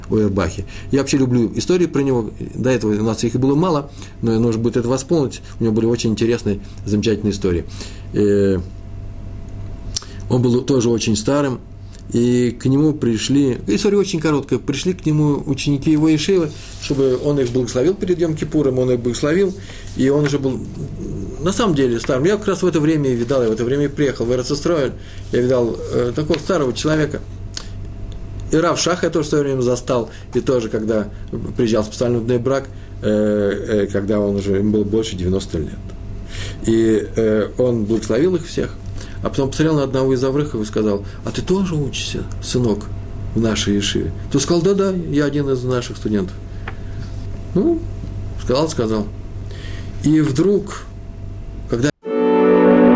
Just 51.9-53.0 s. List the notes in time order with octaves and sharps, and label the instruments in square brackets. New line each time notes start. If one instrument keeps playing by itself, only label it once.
[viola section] F#3 B3 D4 A4